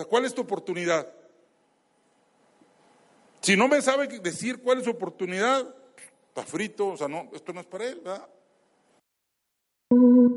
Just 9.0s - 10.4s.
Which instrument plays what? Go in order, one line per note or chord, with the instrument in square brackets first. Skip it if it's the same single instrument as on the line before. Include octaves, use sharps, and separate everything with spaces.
[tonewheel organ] B3